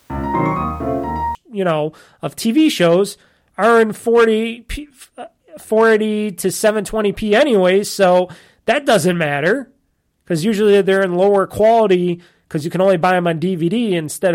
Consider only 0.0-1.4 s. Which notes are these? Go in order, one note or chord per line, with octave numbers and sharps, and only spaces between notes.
C#2
A#5
C3 D#3 F#3 C6
C#6
D#2 D#6
C#3 A3 C4 F4
D#2 A#5
A#5